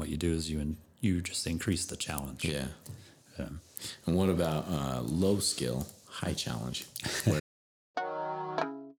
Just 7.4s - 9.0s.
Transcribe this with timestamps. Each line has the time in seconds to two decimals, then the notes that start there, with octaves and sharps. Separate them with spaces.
7.97 D#3 F#3 F#4
8.58 C#3 E4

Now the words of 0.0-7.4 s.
what you do is you in, you just increase the challenge. Yeah. Yeah. And what about uh, low skill, high challenge? Where